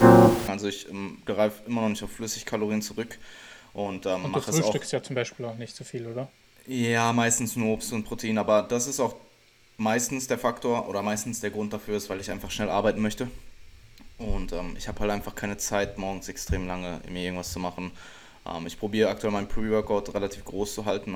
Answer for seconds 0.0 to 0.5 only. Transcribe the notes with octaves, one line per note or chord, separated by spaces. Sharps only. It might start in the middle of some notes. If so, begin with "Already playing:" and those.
Already playing: A#2 F#3 C4